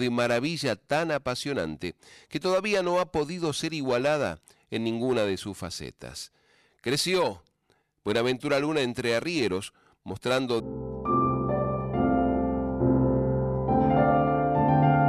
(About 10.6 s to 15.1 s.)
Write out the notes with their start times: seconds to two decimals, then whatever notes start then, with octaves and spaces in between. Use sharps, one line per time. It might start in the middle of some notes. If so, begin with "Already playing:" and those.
Already playing: C2 C3 A3 C4
11.05 C2 C3 A3 C4 D6
11.49 D5
11.93 C2 C3 A3 C4 F5
12.80 C2 C3 A3 C4
13.68 D2 D3 A3 C4 G5
13.90 F5
13.96 D5
14.27 F5
14.55 D2 D3 A3 C4 A5
14.68 G5
14.82 F5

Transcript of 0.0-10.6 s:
de maravilla tan apasionante que todavía no ha podido ser igualada en ninguna de sus facetas. Creció Buenaventura Luna entre arrieros, mostrando